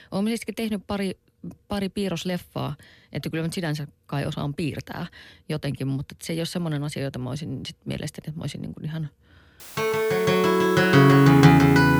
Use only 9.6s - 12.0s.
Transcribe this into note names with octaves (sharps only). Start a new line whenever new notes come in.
A3
A3
F#3
F#3
E4
E4
F#3
C#3
F#3
E2
E2
E2
B4